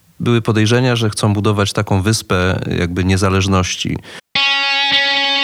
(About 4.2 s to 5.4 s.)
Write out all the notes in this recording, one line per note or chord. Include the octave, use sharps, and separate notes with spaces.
C#4
C#4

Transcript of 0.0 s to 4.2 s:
były podejrzenia, że chcą budować taką wyspę jakby niezależności,